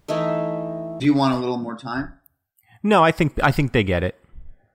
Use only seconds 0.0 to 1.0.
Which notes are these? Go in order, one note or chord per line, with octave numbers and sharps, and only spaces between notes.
E3 A3 D#4 E5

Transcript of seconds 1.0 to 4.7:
Do you want a little more time? No, I think I think they get it.